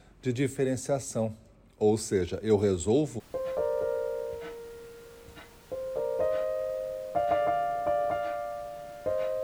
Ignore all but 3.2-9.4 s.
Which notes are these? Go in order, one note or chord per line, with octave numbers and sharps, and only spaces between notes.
C5
A#4 D5
A#4
C5
A#4 D5
C5 D#5
D5 F5
D5 F5
D5 F5
D5 F5
D5 F5
C5 D#5